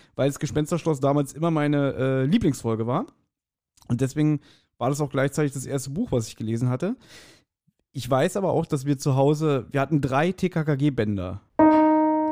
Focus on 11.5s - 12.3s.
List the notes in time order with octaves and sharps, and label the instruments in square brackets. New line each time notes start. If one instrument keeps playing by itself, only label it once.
[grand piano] D#4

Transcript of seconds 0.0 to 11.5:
weil das Gespensterschloss damals immer meine äh, Lieblingsfolge war. Und deswegen war das auch gleichzeitig das erste Buch, was ich gelesen hatte. Ich weiß aber auch, dass wir zu Hause, wir hatten drei TKKG-Bänder.